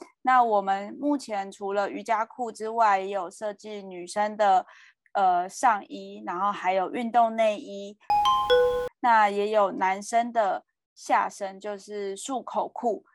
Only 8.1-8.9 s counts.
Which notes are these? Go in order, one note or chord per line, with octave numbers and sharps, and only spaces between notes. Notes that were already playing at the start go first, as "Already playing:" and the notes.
Already playing: G#5
C6
B4